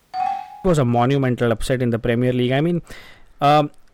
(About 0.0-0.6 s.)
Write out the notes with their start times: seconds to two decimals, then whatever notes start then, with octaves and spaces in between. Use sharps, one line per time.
0.14 F#5
0.20 G5
0.26 G#5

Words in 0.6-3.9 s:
was a monumental upset in the premier league. I mean um,